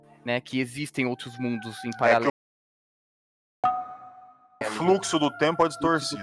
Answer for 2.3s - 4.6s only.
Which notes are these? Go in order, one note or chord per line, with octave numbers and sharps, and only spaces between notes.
F#5 D#6